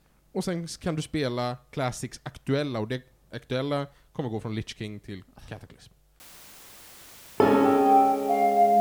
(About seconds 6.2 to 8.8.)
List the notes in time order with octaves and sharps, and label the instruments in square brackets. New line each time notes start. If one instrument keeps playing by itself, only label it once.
[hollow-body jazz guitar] G#3 C#4 A4
[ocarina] G5
F5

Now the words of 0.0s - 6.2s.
Och sen kan du spela Classics aktuella, och det aktuella kommer gå från Lich King till Cataclysm.